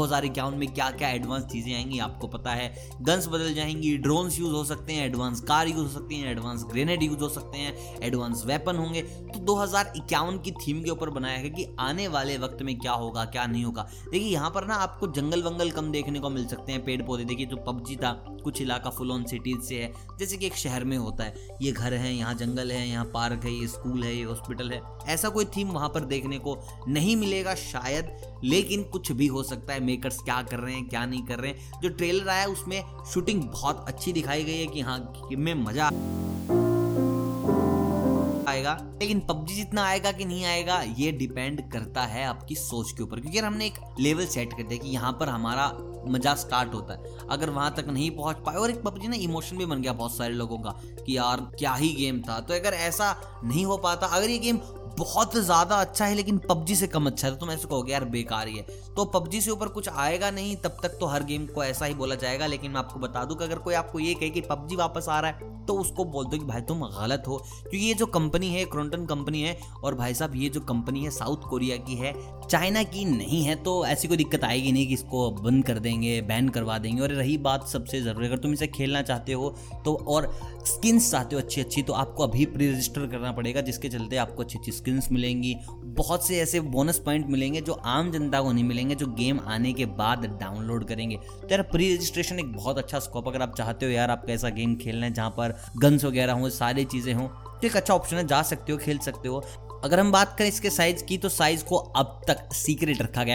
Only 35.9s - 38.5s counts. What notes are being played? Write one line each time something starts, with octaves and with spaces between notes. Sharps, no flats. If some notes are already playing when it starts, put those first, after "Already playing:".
Already playing: F1 F2 F3
A#1 A#2 F3 F4
C4
F1 F2 D3 G3
D4
C4
D4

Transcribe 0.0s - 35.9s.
हज़ार इक्यावन में क्या क्या एडवांस चीज़ें आएँगी, आपको पता है। गन्स बदल जाएँगी ड्रोन्स यूज़ हो सकते हैं एडवांस कार यूज़ हो सकती हैं एडवांस ग्रेनेड यूज़ हो सकते हैं एडवांस वेपन होंगे। तो दो हज़ार इक्यावन की थीम के ऊपर बनाया है कि आने वाले वक्त में क्या होगा, क्या नहीं होगा। देखिए, यहाँ पर ना आपको जंगल वंगल कम देखने को मिल सकते हैं पेड़ पौधे देखिए, जो पबजी था, कुछ इलाका फुल ऑन सिटीज़ से है, जैसे कि एक शहर में होता है। ये घर है, यहाँ जंगल है, यहाँ पार्क है, ये स्कूल है, ये हॉस्पिटल है। ऐसा कोई थीम वहाँ पर देखने को नहीं मिलेगा शायद, लेकिन कुछ भी हो सकता है। मेकर्स क्या कर रहे हैं, क्या नहीं कर रहे हैं। जो ट्रेलर आया, उसमें शूटिंग बहुत अच्छी दिखाई गई है कि हाँ में मज़ा